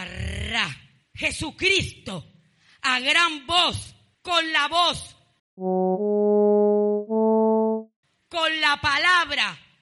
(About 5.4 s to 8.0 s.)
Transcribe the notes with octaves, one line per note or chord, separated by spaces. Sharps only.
F#3
G#3
A3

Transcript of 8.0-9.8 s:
Con la palabra